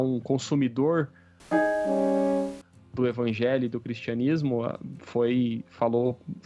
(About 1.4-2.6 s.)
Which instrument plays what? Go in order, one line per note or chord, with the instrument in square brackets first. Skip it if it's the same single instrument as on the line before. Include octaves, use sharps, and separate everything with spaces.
[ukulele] D#4 G#4
[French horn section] G3 C#4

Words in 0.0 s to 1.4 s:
um consumidor